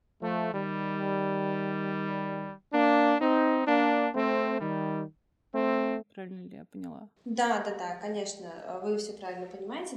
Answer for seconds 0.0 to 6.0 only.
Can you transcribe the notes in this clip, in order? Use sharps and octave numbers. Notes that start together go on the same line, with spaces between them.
F3 A3
D#3 G3
A#3 D4
C4 D#4
A#3 D4
A3 C4
D#3 G3
A3 C4